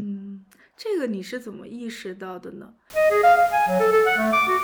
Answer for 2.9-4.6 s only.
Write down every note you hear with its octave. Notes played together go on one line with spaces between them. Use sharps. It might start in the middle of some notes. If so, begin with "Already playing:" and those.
D#5
G#4
F5
F5
G#5
F#3
A4
A4
F#5
A3
D6
F#4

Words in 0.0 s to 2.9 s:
嗯，这个你是怎么意识到的呢？